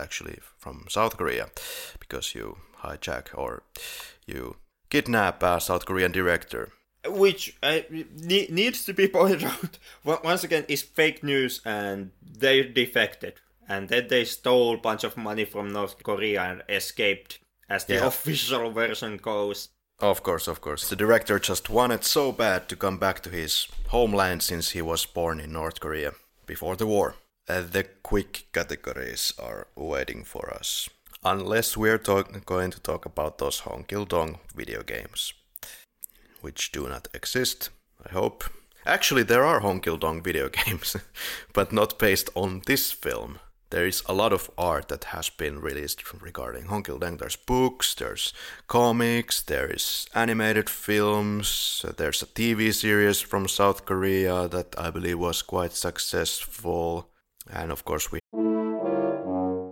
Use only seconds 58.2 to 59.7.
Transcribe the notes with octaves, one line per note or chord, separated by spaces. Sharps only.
A3 E4
D3 G3 E4 F4 A#4 C#5
F#2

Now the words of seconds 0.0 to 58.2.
actually from South Korea? Because you hijack or you kidnap a South Korean director. which uh, ne- needs to be pointed out once again is fake news and they defected and then they stole a bunch of money from north korea and escaped as the Yeah. official version goes Of course, of course. The director just wanted so bad to come back to his homeland since he was born in North Korea before the war. Uh, the quick categories are waiting for us. Unless we're talk- going to talk about those Hong Kil-dong video games, which do not exist, I hope. Actually, there are Hong Kil-dong video games, but not based on this film. There is a lot of art that has been released regarding Hong Kil-dong. There's books, there's comics, there is animated films, there's a TV series from South Korea that I believe was quite successful. And of course, we